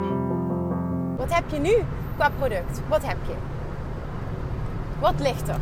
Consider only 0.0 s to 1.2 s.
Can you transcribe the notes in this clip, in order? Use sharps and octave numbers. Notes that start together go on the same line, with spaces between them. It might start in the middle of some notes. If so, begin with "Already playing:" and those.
Already playing: F2 G3
C3
F3
F2
F2
C3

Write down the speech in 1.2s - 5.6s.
Wat heb je nu qua product? Wat heb je? Wat ligt er?